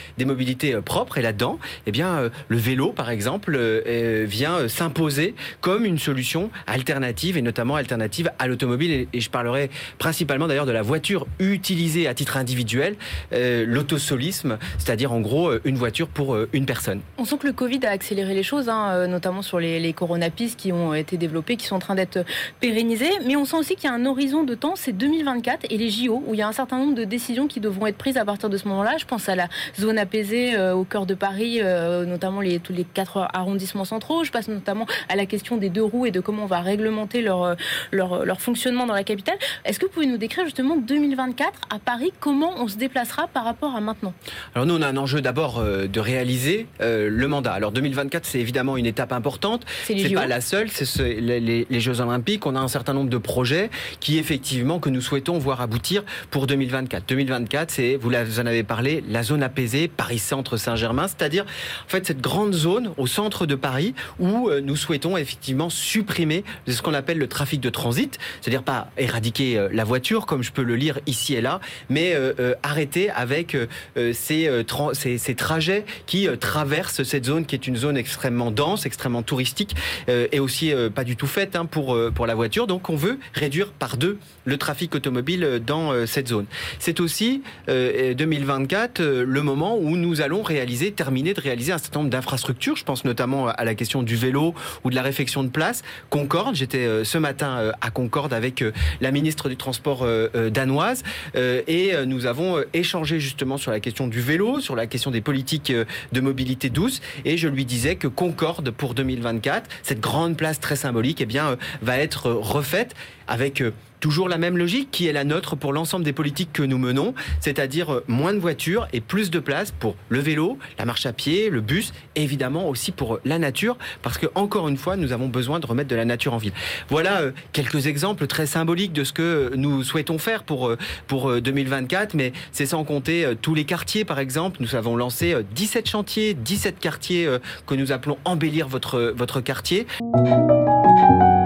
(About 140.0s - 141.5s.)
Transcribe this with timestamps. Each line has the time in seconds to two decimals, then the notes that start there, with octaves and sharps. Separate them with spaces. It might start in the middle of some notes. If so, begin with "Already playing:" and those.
Already playing: A#3
140.13 B2 E5
140.31 E5
140.37 D#4
140.49 D5
140.61 D#4
140.67 G#5
140.84 F#3 G#5
141.02 G5
141.09 F#2
141.20 F#5